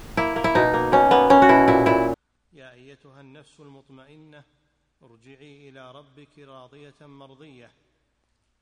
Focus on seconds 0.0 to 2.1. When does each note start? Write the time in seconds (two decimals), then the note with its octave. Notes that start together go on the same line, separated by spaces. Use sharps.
0.17 A#3 E4
0.36 A#3
0.44 E4
0.55 B2 D#4
0.74 A#3
0.92 B2 C#4
1.11 A#3 B3
1.30 A#3 C#4
1.42 F#4
1.49 B2 E4
1.68 A#2 E4
1.86 A#2 E4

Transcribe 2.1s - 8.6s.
يا أيتها النفس المطمئنة ارجعي إلى ربك راضية مرضية.